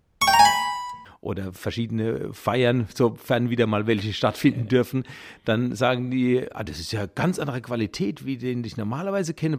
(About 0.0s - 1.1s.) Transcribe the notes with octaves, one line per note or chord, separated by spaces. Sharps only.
C#6
G5
A#5
G#5
B5